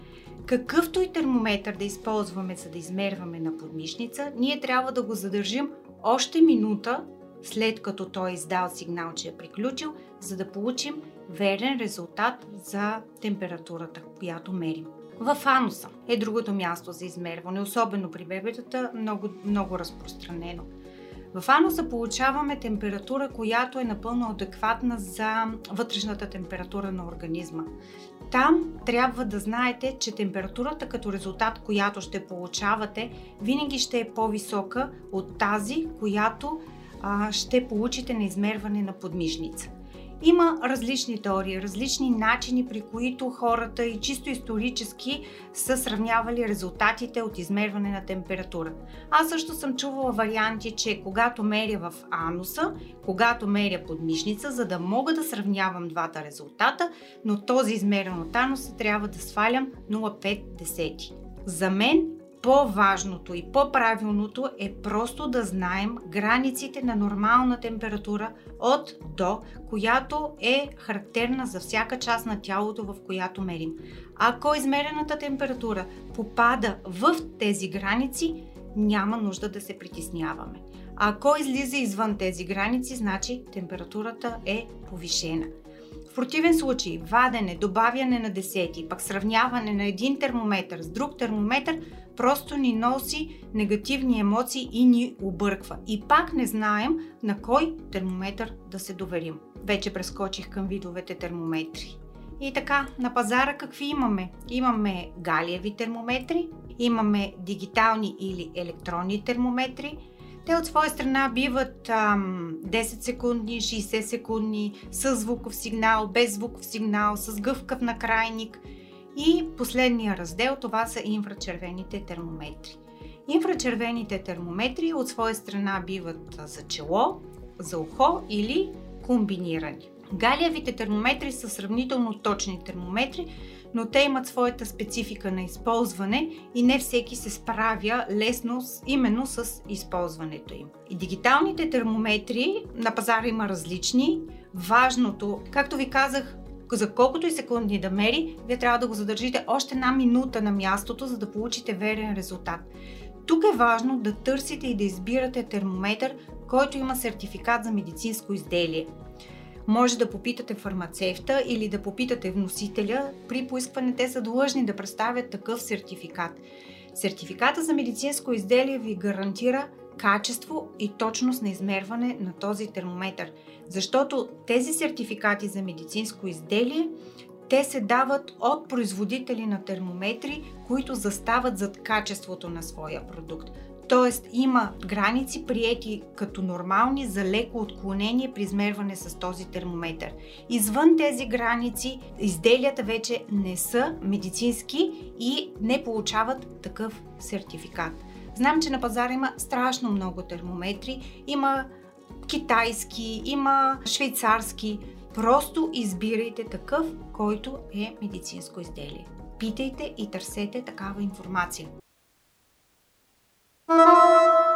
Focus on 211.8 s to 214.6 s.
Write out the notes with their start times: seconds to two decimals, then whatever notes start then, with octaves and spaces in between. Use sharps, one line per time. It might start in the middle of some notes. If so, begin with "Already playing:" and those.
213.69 E4
213.77 E5
213.86 F4
213.94 E5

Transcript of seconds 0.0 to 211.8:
Какъвто и термометър да използваме, за да измерваме на подмишница, ние трябва да го задържим още минута след като той е издал сигнал, че е приключил, за да получим верен резултат за температурата, която мерим. В ануса е другото място за измерване, особено при бебетата, много, много разпространено. В ануса получаваме температура, която е напълно адекватна за вътрешната температура на организма. Там трябва да знаете, че температурата като резултат, която ще получавате, винаги ще е по-висока от тази, която а, ще получите на измерване на подмишница. Има различни теории, различни начини, при които хората и чисто исторически са сравнявали резултатите от измерване на температура. Аз също съм чувала варианти, че когато меря в ануса, когато меря подмишница, за да мога да сравнявам двата резултата, но този измерен от ануса трябва да свалям 0,5 За мен по-важното и по-правилното е просто да знаем границите на нормална температура от до, която е характерна за всяка част на тялото, в която мерим. Ако измерената температура попада в тези граници, няма нужда да се притесняваме. Ако излиза извън тези граници, значи температурата е повишена. В противен случай, вадене, добавяне на десети, пък сравняване на един термометър с друг термометър просто ни носи негативни емоции и ни обърква. И пак не знаем на кой термометър да се доверим. Вече прескочих към видовете термометри. И така, на пазара какви имаме? Имаме галиеви термометри, имаме дигитални или електронни термометри– те от своя страна биват ам, 10 секундни, 60 секундни, с звуков сигнал, без звуков сигнал, с гъвкав накрайник. И последния раздел това са инфрачервените термометри. Инфрачервените термометри от своя страна биват за чело, за ухо или комбинирани. Галиевите термометри са сравнително точни термометри, но те имат своята специфика на използване и не всеки се справя лесно именно с използването им. И дигиталните термометри на пазара има различни. Важното, както ви казах, за колкото и секунди да мери, вие трябва да го задържите още една минута на мястото, за да получите верен резултат. Тук е важно да търсите и да избирате термометър, който има сертификат за медицинско изделие може да попитате фармацевта или да попитате вносителя. При поискване те са длъжни да представят такъв сертификат. Сертификата за медицинско изделие ви гарантира качество и точност на измерване на този термометър. Защото тези сертификати за медицинско изделие те се дават от производители на термометри, които застават зад качеството на своя продукт. Тоест има граници приети като нормални за леко отклонение при измерване с този термометър. Извън тези граници изделията вече не са медицински и не получават такъв сертификат. Знам, че на пазара има страшно много термометри. Има китайски, има швейцарски. Просто избирайте такъв, който е медицинско изделие питайте и търсете такава информация.